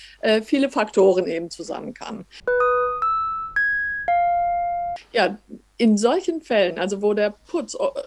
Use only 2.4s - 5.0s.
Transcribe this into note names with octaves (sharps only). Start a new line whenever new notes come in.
B4
D#6
E6
G#6
F5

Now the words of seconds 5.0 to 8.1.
Ja, in solchen Fällen, also wo der Putz